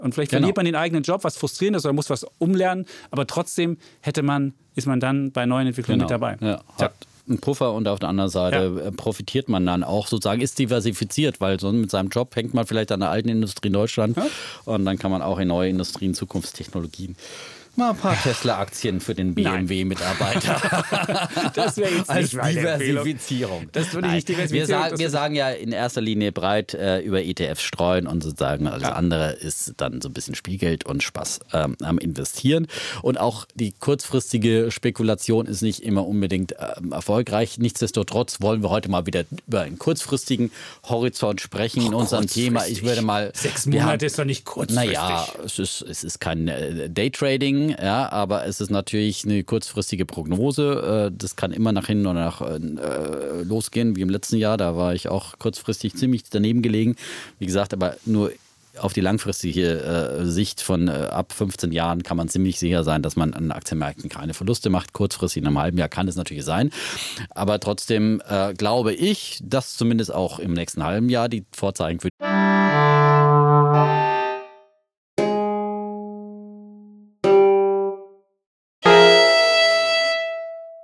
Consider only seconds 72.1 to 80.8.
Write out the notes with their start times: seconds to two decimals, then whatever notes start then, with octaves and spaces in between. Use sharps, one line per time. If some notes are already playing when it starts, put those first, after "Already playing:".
72.22 G3 D4 E4 D5
72.70 D3
73.74 G4 D#5 A5
75.18 G#3
77.24 G3
78.85 F3 G#4 A#4 E5